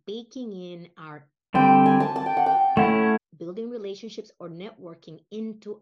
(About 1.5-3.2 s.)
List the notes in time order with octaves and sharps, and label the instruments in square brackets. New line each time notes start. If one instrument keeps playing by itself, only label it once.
[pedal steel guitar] D3 G3 C4 [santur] G5
[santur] G#5
A5
A5
G5
F#5
G5
[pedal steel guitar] A3 C#4 E4 [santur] F#5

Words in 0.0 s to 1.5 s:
baking in our